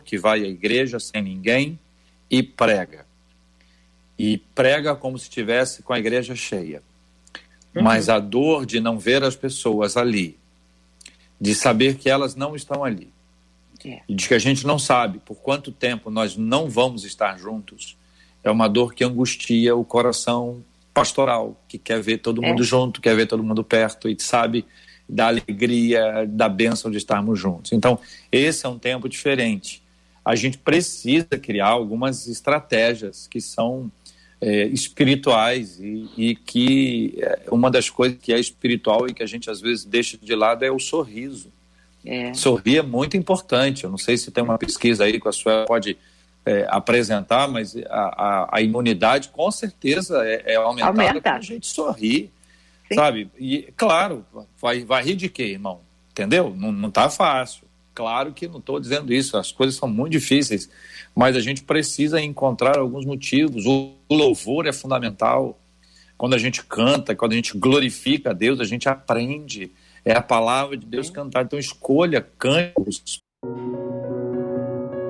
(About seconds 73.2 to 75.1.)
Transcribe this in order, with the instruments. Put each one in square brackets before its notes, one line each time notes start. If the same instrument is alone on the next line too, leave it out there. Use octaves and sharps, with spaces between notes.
[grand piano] B2 A#4
B2
C#5
B2
B4
B2
B2 C#5
B2
B2
C#5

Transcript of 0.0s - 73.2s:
que vai à igreja sem ninguém e prega. E prega como se estivesse com a igreja cheia Uhum. Mas a dor de não ver as pessoas ali, de saber que elas não estão ali, é. e de que a gente não sabe por quanto tempo nós não vamos estar juntos, é uma dor que angustia o coração pastoral, que quer ver todo mundo é. junto, quer ver todo mundo perto e sabe da alegria, da bênção de estarmos juntos. Então, esse é um tempo diferente. A gente precisa criar algumas estratégias que são é, espirituais e, e que é, uma das coisas que é espiritual e que a gente às vezes deixa de lado é o sorriso. É. Sorrir é muito importante. Eu não sei se tem uma pesquisa aí que a sua pode é, apresentar, mas a, a, a, imunidade com certeza é, é aumentada Aumenta. quando a gente sorri, Sim. sabe? E claro, vai, vai rir de quê, irmão? Entendeu? Não, não tá fácil. Claro que não estou dizendo isso, as coisas são muito difíceis, mas a gente precisa encontrar alguns motivos. O louvor é fundamental. Quando a gente canta, quando a gente glorifica a Deus, a gente aprende. É a palavra de Deus cantar. Então escolha cânticos